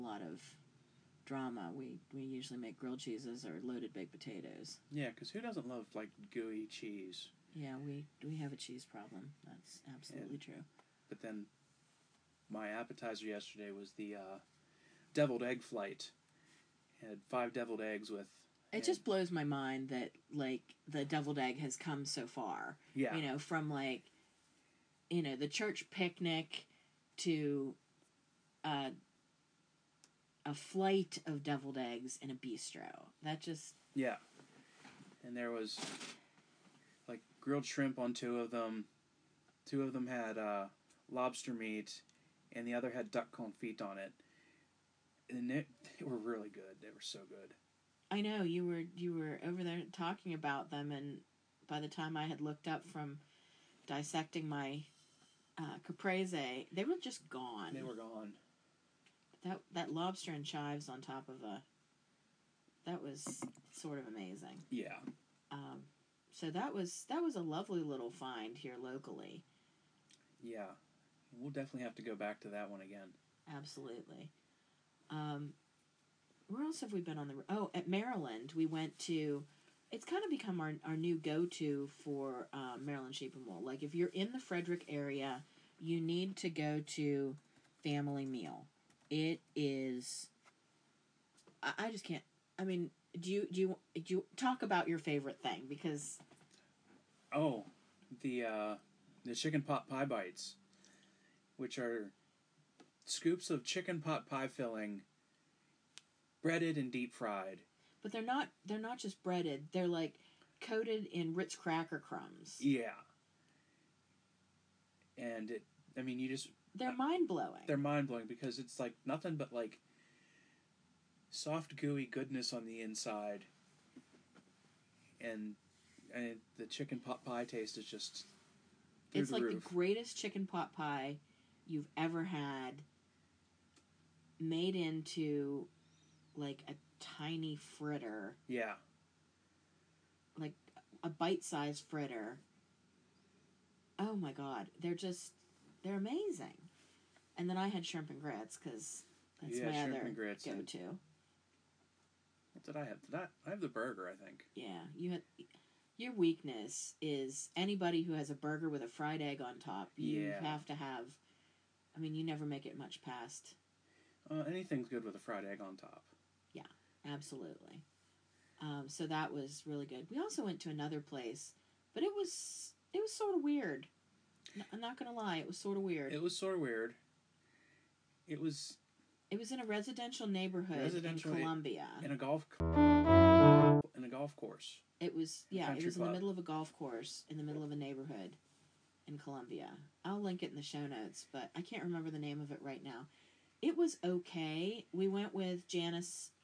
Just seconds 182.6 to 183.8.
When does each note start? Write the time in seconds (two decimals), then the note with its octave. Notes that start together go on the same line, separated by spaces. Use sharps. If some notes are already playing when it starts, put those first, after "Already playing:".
Already playing: E2
182.74 D4
183.07 F#2 E4
183.39 D3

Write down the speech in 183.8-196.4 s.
in a golf course. It was yeah, it was in the middle of a golf course in the middle of a neighborhood in Columbia. I'll link it in the show notes, but I can't remember the name of it right now. It was okay. We went with Janice